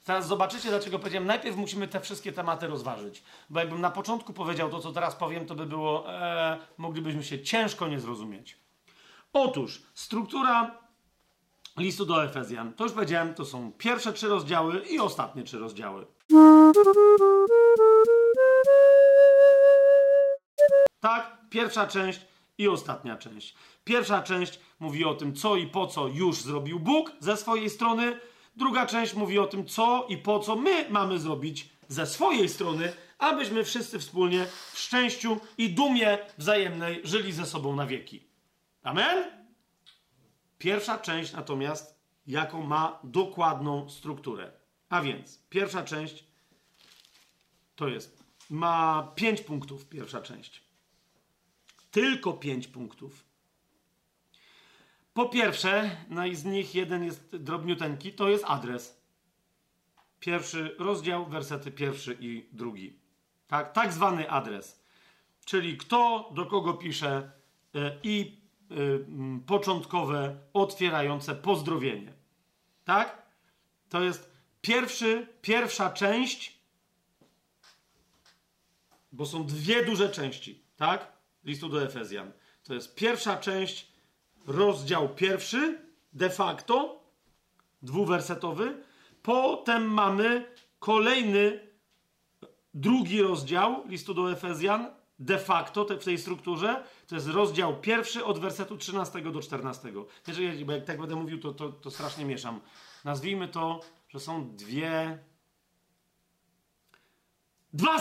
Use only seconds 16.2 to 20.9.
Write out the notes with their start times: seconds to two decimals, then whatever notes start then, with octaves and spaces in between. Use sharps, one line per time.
16.31 D#4
16.75 G#4
16.85 G4
16.95 G#4
17.19 G4
17.49 A#4
17.77 A4
18.06 A#4
18.36 C5
18.65 C#5
20.59 D5
20.70 C#5